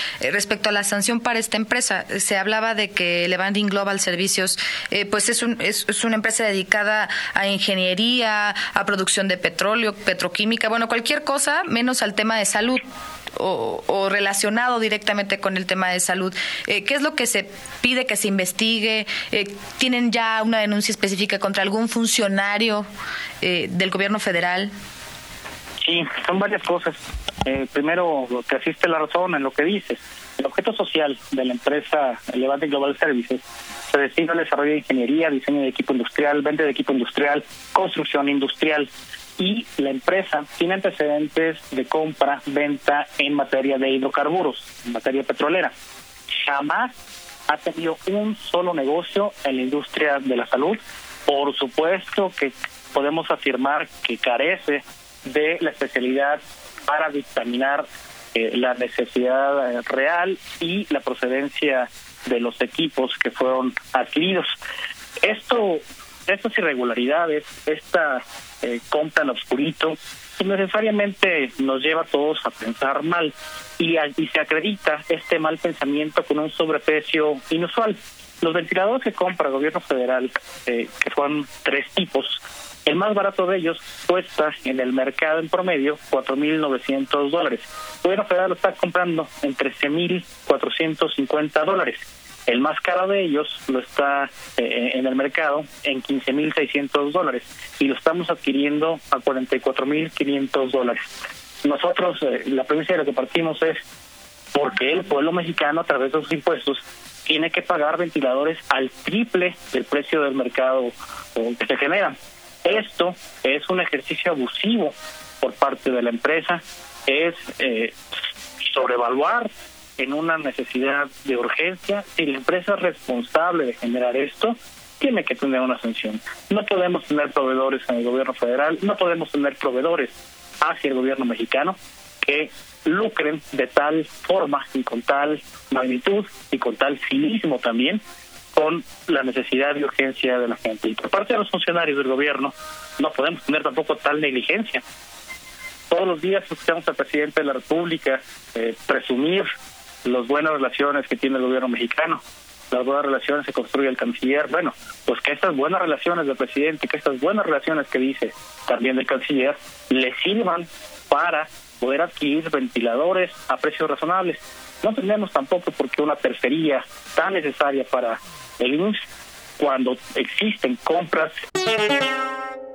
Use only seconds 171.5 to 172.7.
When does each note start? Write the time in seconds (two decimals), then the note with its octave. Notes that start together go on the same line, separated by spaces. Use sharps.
171.55 F#4
171.66 A3
171.78 G#3
171.89 C#4
172.01 C4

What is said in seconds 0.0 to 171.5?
eh, respecto a la sanción para esta empresa? Se hablaba de que Levanting Global Servicios eh, pues es, un, es, una empresa dedicada a ingeniería, a producción de petróleo, petroquímica, bueno, cualquier cosa menos al tema de salud. O, relacionado directamente con el tema de salud. Eh, ¿Qué es lo que se pide que se investigue? ¿Tienen ya una denuncia específica contra algún funcionario del gobierno federal? Sí, son varias cosas. Eh, primero, te asiste la razón en lo que dices. El objeto social de la empresa Levante Global Services se destina al desarrollo de ingeniería, diseño de equipo industrial, venta de equipo industrial, construcción industrial. Y la empresa tiene antecedentes de compra, venta en materia de hidrocarburos, en materia petrolera. Jamás ha tenido un solo negocio en la industria de la salud. Por supuesto que podemos afirmar que carece de la especialidad para dictaminar eh, la necesidad eh, real y la procedencia de los equipos que fueron adquiridos. Esto, estas irregularidades, esta eh, compra en obscurito, pues necesariamente nos lleva a todos a pensar mal y, se acredita este mal pensamiento con un sobreprecio inusual. Los ventiladores que compra el gobierno federal, que son tres tipos, el más barato de ellos cuesta en el mercado en promedio 4.900 dólares. El gobierno federal lo está comprando en 13.450 dólares. El más caro de ellos lo está eh, en el mercado en 15.600 dólares y lo estamos adquiriendo a 44.500 dólares. Nosotros, eh, la premisa de la que partimos es porque el pueblo mexicano, a través de sus impuestos, tiene que pagar ventiladores al triple del precio del mercado que se genera. Esto es un ejercicio abusivo por parte de la empresa, es eh, sobrevaluar en una necesidad de urgencia. Si la empresa es responsable de generar esto, tiene que tener una sanción. No podemos tener proveedores en el gobierno federal, no podemos tener proveedores hacia el gobierno mexicano que lucren de tal forma y con tal magnitud y con tal cinismo también con la necesidad y urgencia de la gente. Y por parte de los funcionarios del gobierno, no podemos tener tampoco tal negligencia. Todos los días escuchamos al presidente de la República eh, presumir las buenas relaciones que tiene el gobierno mexicano. Las buenas relaciones se construye el canciller. Bueno, pues que estas buenas relaciones del presidente, que estas buenas relaciones que dice también del canciller, le sirvan para poder adquirir ventiladores a precios razonables. No tenemos tampoco por qué una tercería tan necesaria para el IMSS cuando existen compras